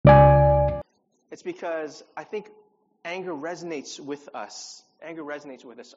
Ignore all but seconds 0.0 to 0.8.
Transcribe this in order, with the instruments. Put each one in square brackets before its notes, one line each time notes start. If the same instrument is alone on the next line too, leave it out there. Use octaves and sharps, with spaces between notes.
[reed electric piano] C#2 D5 G#5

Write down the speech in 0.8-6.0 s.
it's because I think anger resonates with us. Anger resonates with us.